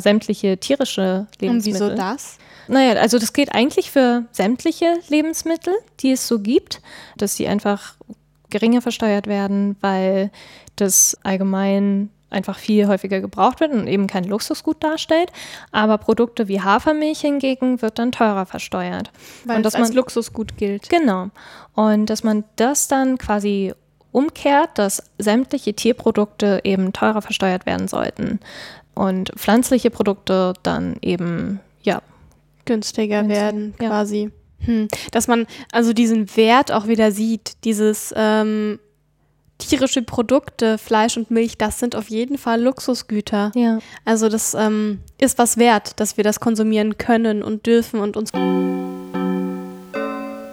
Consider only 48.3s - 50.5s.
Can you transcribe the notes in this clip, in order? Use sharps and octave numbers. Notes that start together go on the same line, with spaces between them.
F#3 C#4 F#4
F#3 C#4 F#4
A3 C#4 A4 C#5